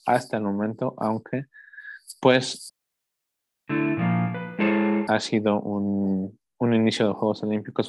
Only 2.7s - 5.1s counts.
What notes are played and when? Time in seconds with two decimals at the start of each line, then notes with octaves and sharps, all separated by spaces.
3.69 D3 A3 E4
3.97 A#2 F3 A#3
4.34 B4
4.59 G#3 E4 G#4 A4 C5 C#5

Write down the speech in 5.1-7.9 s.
ha sido un, un inicio de Juegos Olímpicos